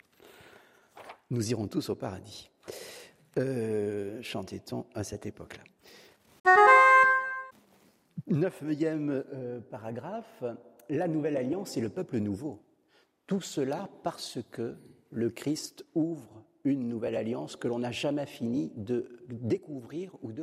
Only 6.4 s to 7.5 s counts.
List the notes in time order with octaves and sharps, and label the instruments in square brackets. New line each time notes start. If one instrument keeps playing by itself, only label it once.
[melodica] F#4
G#4
C5